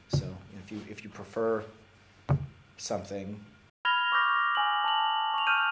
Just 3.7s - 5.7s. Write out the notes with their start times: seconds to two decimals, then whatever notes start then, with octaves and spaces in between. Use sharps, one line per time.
3.85 B5 F6 G#6 A#6 F7 G7
4.12 C#6 D6 E6 F6 G6 A#6
4.55 G#5 F#7
4.84 A5 F7 F#7
5.34 C#6 F7
5.47 E6 F6 G6 D#7